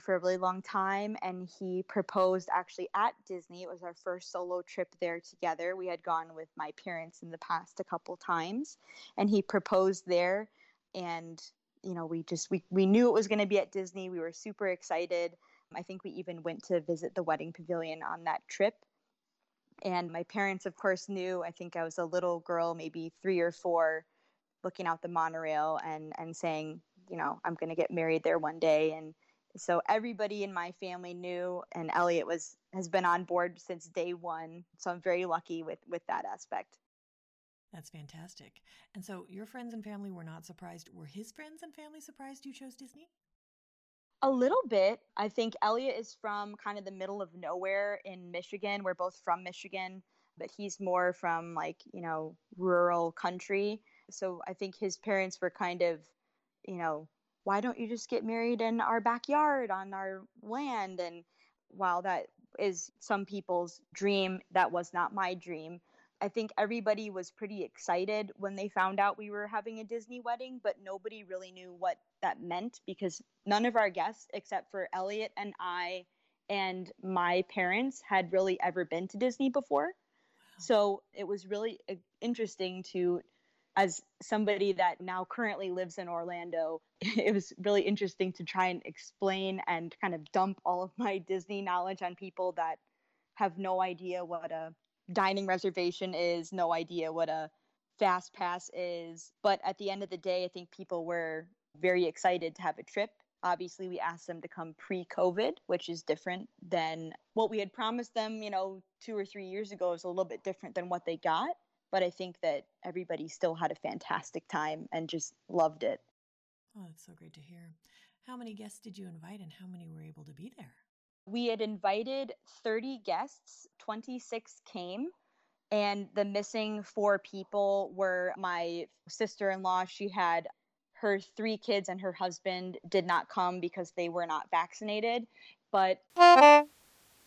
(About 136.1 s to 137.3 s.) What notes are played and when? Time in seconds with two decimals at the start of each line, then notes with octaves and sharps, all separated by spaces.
136.19 F4
136.36 C4
136.41 D4